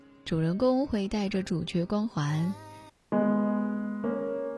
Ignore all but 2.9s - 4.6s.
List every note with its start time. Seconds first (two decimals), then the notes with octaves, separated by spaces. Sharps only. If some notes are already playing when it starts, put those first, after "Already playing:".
3.12 G#3 B3
4.04 A#3 C#4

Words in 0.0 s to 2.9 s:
主人公会带着主角光环，